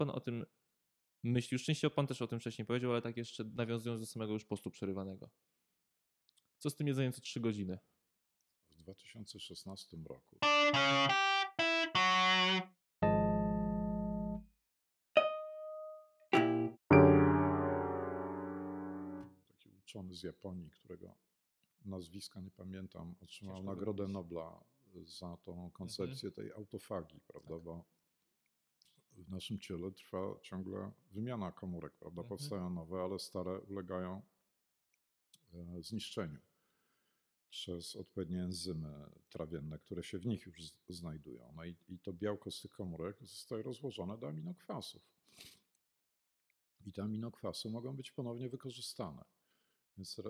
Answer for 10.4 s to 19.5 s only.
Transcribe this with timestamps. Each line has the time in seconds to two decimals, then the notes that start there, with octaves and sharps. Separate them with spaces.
10.43 D4
10.74 C#3 C#4
11.09 G4
11.59 E4
11.95 F#3
13.02 G#1 F3 G#3 D#5 A5
15.17 D#5
16.33 A#2 E4 G4
16.90 F#2 D3 C#4 G4 G#4 D7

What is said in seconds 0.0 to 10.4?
pan o tym myśli? Już częściowo pan też o tym wcześniej powiedział, ale tak jeszcze nawiązując do samego już postu przerywanego. Co z tym jedzeniem co 3 godziny? W 2016 roku